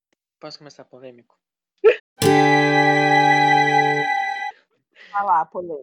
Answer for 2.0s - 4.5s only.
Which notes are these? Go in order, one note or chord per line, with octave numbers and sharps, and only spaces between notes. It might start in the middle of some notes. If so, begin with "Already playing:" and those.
D3 G4 A4 G5 G#5 B6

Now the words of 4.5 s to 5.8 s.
Vai lá, polêmica.